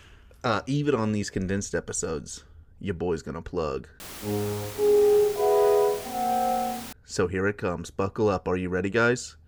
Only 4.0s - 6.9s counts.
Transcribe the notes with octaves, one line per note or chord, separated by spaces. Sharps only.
G#2
F#1 G4 G#4
F#4 G#4 B4 D#5 E5 F#5
A#3 C4 F#5